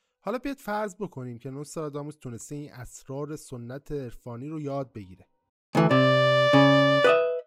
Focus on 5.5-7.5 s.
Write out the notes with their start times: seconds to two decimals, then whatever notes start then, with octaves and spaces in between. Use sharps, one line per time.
5.75 D2 E3
5.91 C3 D5
6.53 C#3
7.04 B4 D#5 E5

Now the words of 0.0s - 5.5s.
حالا بیاد فرض بکنیم که نوستراداموس تونسته این اسرار سنت عرفانی رو یاد بگیره.